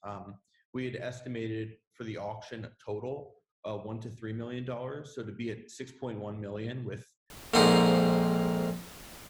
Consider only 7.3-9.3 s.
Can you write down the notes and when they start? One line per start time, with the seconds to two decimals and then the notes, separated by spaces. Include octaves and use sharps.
7.54 A#1 F2 G#2 A#3 C4 D#4